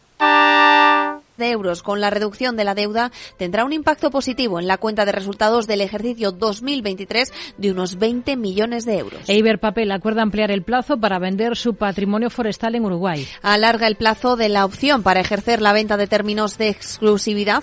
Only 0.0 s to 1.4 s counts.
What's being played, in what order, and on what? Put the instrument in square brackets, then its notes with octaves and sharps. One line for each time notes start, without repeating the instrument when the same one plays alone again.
[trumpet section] D4 G4 A5 A#5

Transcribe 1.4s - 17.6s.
de euros. Con la reducción de la deuda tendrá un impacto impacto positivo en la cuenta de resultados del ejercicio 2023 de unos 20 millones de euros. Eiber Papel acuerda ampliar el plazo para vender su patrimonio forestal en Uruguay. Alarga el plazo de la opción para ejercer la venta de términos de exclusividad